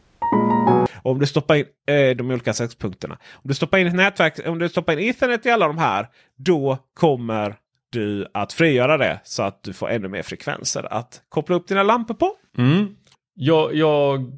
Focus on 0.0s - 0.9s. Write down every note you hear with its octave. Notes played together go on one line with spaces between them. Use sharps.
A#5
A#2 G#3 B5
A#5
B2 F#3 G#5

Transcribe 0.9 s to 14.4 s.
Och om du stoppar in eh, de olika sexpunkterna. Om du stoppar in ett nätverk, om du stoppar in Ethernet i alla de här. Då kommer du att frigöra det så att du får ännu mer frekvenser att koppla upp dina lampor på. Mm. Jag, jag